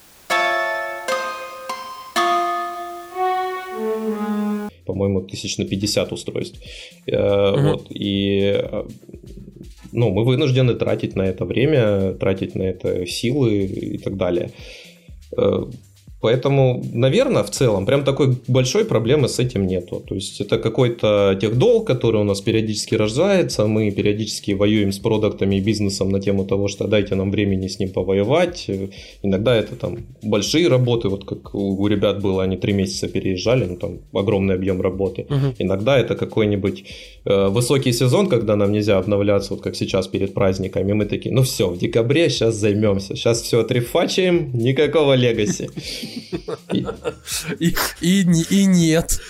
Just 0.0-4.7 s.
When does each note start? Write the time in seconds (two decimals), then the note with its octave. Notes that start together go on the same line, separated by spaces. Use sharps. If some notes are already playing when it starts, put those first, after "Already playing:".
0.30 F4 C#5 E5 A5
1.08 C5 D#6
1.69 C6
2.16 F4 C#6 D#6
3.14 F#4
3.73 A3
4.12 G#3